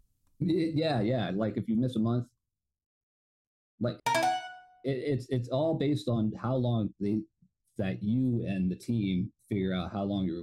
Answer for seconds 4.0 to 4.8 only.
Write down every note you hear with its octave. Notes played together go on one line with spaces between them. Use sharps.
A#4
E4
F#5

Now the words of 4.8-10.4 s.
it, it's it's all based on how long they that you and the team figure out how long you're